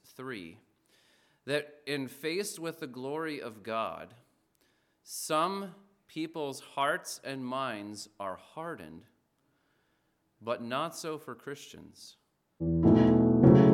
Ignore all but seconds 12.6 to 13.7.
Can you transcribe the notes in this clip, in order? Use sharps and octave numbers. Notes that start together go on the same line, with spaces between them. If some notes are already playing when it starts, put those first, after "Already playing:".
Already playing: E2
B1 B2 A3 E4
C#2 C#3 F#3 A3 E4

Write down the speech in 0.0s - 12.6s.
3, that in faced with the glory of God, some people's hearts and minds are hardened, but not so for Christians.